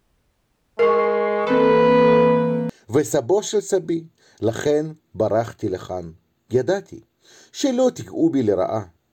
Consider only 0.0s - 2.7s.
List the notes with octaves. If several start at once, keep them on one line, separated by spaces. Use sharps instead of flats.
G#3 A#4 C#6 C7
E3 A#3 C4 A4 B4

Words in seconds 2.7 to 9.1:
וסבו של סבי, לכן ברחתי לכאן. ידעתי שלא תגעו בי לרעה,